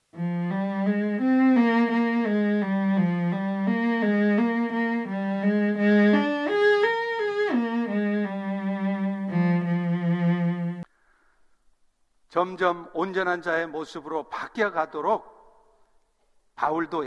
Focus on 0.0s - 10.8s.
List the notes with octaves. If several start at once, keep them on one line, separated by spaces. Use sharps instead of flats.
F3
G3
G#3
C4
A#3
A#3
G#3
G3
F3
G3
A#3
G#3
A#3
A#3
G3
G#3
G#3
D4
G#4
A#4
G#4
A#3
G#3
G3
F3
F3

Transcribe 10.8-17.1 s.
점점 온전한 자의 모습으로 바뀌어 가도록 바울도